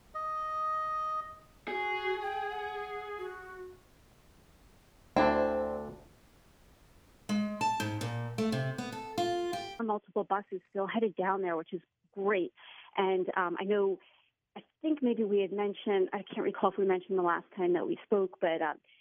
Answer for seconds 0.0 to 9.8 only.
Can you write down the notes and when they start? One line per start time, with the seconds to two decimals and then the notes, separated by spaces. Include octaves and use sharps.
0.15 D#5
1.68 F#4 G#4
2.22 G5
2.50 F#5
3.19 F#4
5.16 D2 C4 D4 E4
7.29 G#3
7.61 A5
7.80 G#2
8.01 A#2
8.38 A3
8.52 C3
8.78 B3
8.92 A4
9.18 F4
9.53 G4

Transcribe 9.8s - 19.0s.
are multiple buses still headed down there, which is great. And um, I know, I think maybe we had mentioned. I can't recall if we mentioned the last time that we spoke, but uh,